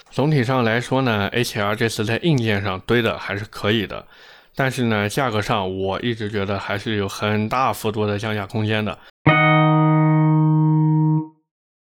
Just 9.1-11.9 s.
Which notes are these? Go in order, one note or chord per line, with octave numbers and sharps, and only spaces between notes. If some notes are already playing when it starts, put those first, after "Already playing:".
D#3 D#5 F#5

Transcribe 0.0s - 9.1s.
总体上来说呢，A7L 这次在硬件上堆的还是可以的。但是呢，价格上我一直觉得还是有很大幅度的降价空间的。